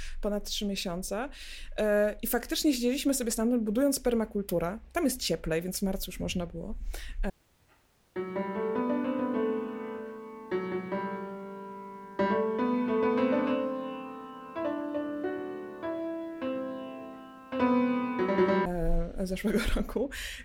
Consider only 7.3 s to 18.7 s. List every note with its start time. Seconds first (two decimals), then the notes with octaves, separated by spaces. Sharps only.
8.16 F#3
8.36 G3
8.55 A3
8.75 B3
8.89 D4
9.04 C4
9.19 B3
9.34 A3
10.51 F#3
10.71 F#3
10.92 G3
12.19 G3
12.29 A3
12.59 B3
12.88 A3
13.03 B3
13.17 C4
13.32 D4
13.47 C4
14.56 E4
14.65 D4
14.94 D4
15.24 F#4
15.83 E4
16.41 C4
17.52 C4
17.60 B3
18.19 F#3
18.28 G3
18.38 F#3
18.48 G3